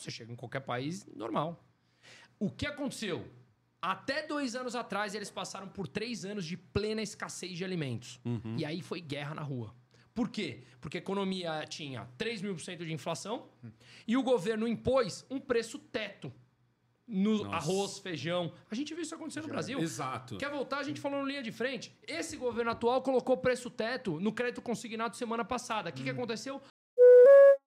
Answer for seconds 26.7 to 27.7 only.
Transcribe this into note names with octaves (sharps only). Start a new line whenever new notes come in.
B4
C#5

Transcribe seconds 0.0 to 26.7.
Você chega em qualquer país, normal. O que aconteceu? Até dois anos atrás, eles passaram por três anos de plena escassez de alimentos. Uhum. E aí foi guerra na rua. Por quê? Porque a economia tinha 3 mil por cento de inflação uhum. e o governo impôs um preço teto no Nossa. arroz, feijão. A gente viu isso acontecer no Brasil. Exato. Quer voltar? A gente falou no linha de frente. Esse governo atual colocou preço teto no crédito consignado semana passada. O que, hum. que aconteceu?